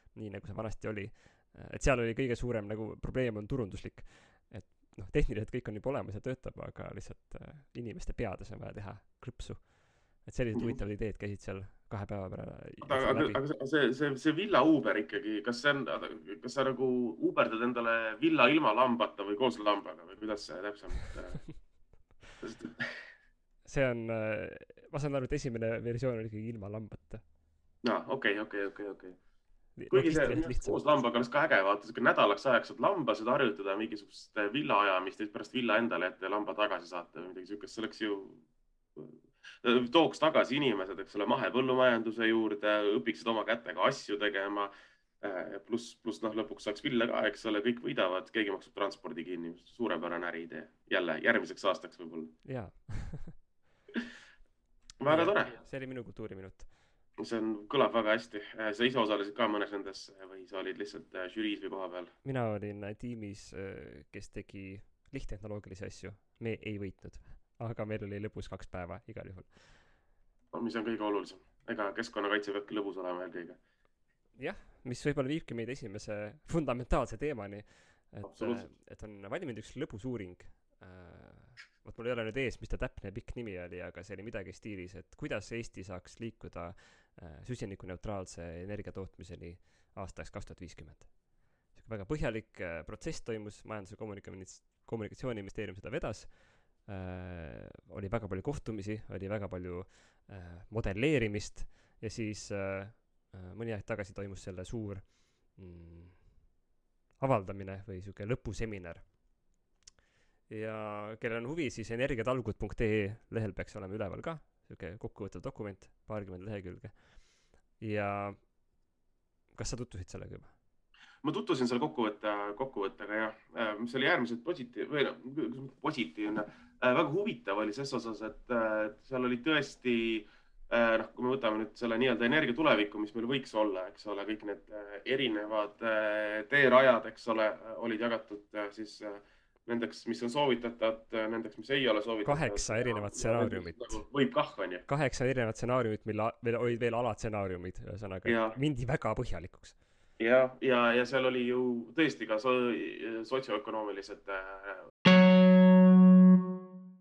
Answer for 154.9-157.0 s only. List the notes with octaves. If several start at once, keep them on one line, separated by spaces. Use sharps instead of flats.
F#3 C#5